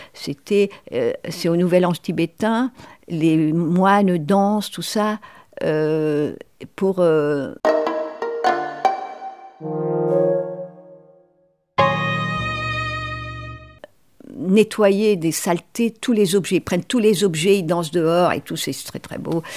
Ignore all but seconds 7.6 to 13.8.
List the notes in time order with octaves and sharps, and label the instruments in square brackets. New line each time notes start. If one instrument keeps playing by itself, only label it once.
[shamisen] D#4 A#4 E5
E4
A#4
D3 F4 F#5
G5
[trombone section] D#3 F3
[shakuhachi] C#5
[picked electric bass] A#2 D#3 F#3 [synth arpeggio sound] C#5 G#5 C6 [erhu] D#5
[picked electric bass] C#2 A#2